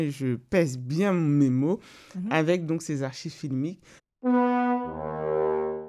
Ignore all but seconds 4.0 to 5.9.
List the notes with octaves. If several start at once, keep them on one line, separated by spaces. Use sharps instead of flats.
B3
D#2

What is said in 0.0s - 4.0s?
et je pèse bien mes mots, mm-hmm. avec donc ces archives filmiques